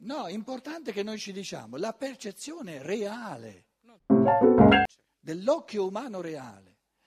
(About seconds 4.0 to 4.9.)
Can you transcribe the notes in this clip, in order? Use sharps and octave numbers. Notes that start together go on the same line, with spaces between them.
A2 C3
C#5 F5 A5
B3 C4 F#4 A4
C#2 F#2 A#2 G#3
F#5 G6 G#6 C7 E7 F7